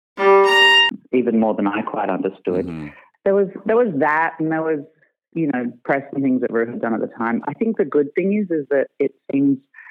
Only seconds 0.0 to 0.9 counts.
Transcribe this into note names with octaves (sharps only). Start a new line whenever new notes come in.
G3
A#5